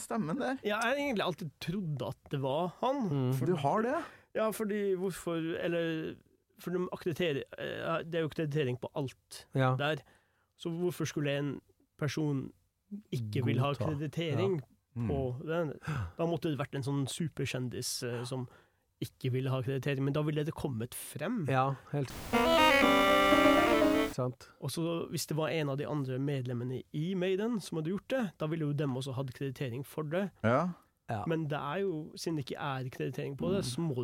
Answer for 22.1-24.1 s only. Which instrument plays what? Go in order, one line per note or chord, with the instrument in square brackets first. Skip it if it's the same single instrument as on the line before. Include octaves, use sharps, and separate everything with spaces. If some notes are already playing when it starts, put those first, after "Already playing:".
[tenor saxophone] A#3 [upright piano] B3
[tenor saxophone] E4
[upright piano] C4 [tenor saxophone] D#4
[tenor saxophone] C#4
[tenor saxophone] G3 [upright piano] B3 C#4
[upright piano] C4 D4
C#4 D#4
C#4 D#4
D#4 F4
[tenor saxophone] A#3 [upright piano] D4 E4
[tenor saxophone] A3
[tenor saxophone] G#3 [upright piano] C#4 D#4
[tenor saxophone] A3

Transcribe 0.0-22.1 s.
stemmen der? Ja, jeg har egentlig alltid trodd at det var han. For, Du har det? Ja, fordi hvorfor Eller for de eh, Det er jo akkreditering på alt Ja. der. Så hvorfor skulle en person ikke vil ha Godta. akkreditering Mm. på den? Da måtte det vært en sånn superkjendis uh, som ikke ville ha akkreditering, men da ville det kommet frem. ja, helt